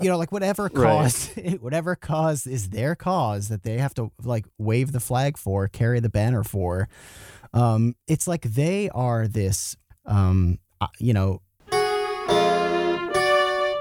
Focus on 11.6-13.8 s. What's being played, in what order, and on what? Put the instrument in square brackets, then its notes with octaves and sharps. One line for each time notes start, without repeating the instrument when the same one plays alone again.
[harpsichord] F#4 [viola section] G#4
[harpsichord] F2 G#3 [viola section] F4
[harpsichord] F#4 [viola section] D5